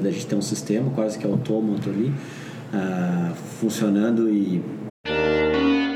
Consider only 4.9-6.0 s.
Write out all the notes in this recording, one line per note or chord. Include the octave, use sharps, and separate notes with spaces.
D#2 D4 A#4
B3 C#4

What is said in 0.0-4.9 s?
da gente ter um sistema quase que autônomo ali, ah, funcionando e